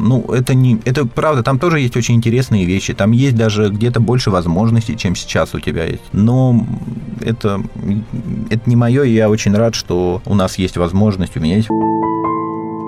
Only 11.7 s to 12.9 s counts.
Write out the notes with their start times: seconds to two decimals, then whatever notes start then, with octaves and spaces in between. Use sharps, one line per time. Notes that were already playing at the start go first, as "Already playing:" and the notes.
Already playing: A2 E3 A3 E4 A5
11.81 A5
12.03 B5
12.24 C6